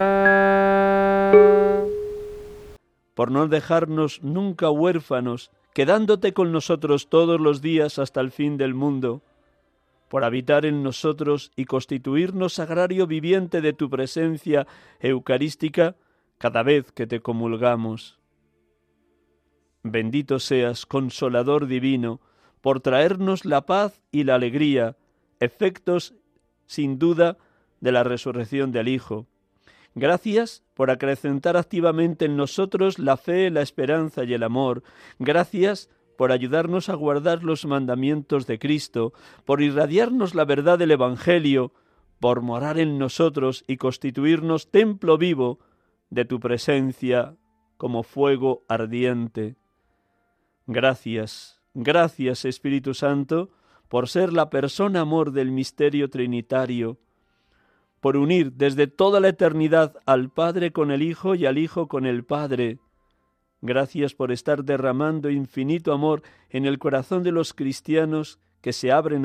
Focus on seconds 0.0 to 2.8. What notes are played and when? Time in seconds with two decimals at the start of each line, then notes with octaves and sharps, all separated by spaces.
0.01 G3
0.25 G#6
1.33 G#4